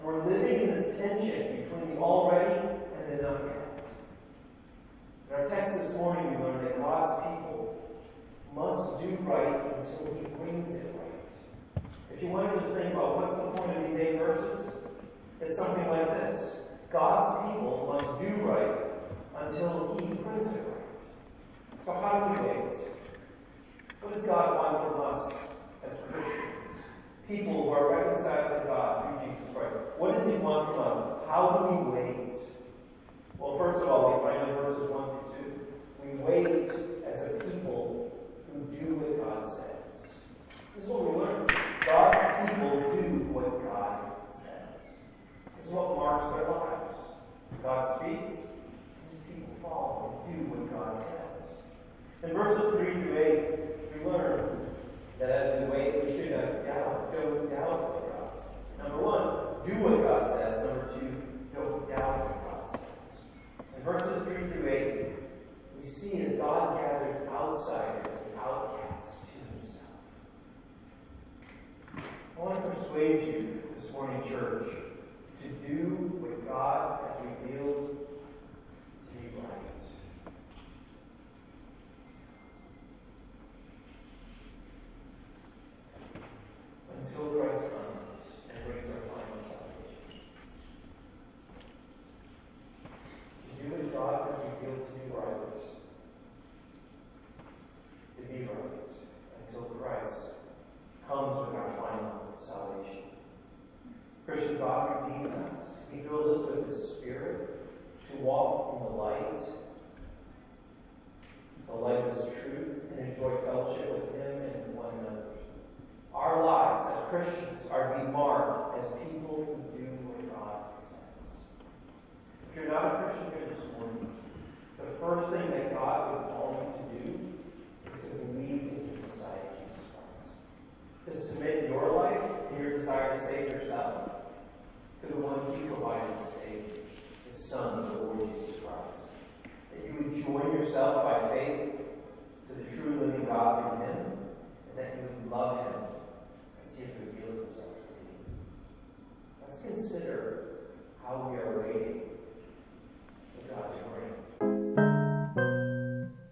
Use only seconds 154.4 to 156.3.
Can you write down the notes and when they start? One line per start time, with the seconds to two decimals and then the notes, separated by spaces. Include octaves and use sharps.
154.41 G#3 C4 E4 G#4
154.77 D3 G#3 E5 A#5 G6
155.36 B2 F#3 B3 C5 G6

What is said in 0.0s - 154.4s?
We're living in this tension between the already and the not yet. Our text this morning, we learn that God's people must do right until He brings it right. If you want to just think about what's the point of these eight verses, it's something like this God's people must do right until He brings it right. So, how do we wait? What does God want from us as Christians? People who are reconciled to God through Jesus Christ. What does He want from us? How do we wait? Well, first of all, we find in verses 1 through 2, we wait as a people who do what God says. This is what we learn. God's people do what God says. This is what marks their lives. God speaks, his people follow and do what God says. In verses 3 through 8, we learn that as we wait, we should not doubt, don't doubt what God says. Number one, do what God says. Number two, don't doubt what God says. In verses 3 through 8, we see as God gathers outsiders and outcasts to himself. I want to persuade you this morning, church, to do what God has revealed to be right. Until Christ comes and brings our final salvation. To do what God has revealed to be right. To be right. Until Christ comes with our final salvation. Christian God redeems us. He fills us with His Spirit to walk in the light, the light of His truth, and enjoy fellowship with Him and one another. Our lives as Christians are to be marked as people who do what God says. If you're not a Christian here this morning, the first thing that God would call you to do is to believe in His Messiah, Jesus Christ. To submit your life and your desire to save yourself to the one He provided to save, His Son, the Lord Jesus Christ. That you would join yourself by faith to the true living God through Him, and that you would love Him as He has revealed Himself to you. Let's consider how we are waiting for God to bring